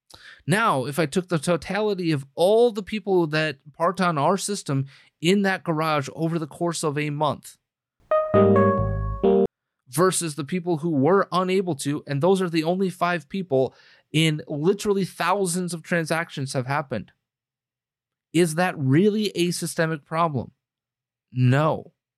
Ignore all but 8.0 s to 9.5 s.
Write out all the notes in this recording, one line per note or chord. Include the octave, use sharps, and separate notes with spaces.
D#5
G#2 G3 A#3 D#5
C#5
G#1
G3 A#3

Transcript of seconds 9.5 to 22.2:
versus the people who were unable to, and those are the only five people in literally thousands of transactions have happened. Is that really a systemic problem? No,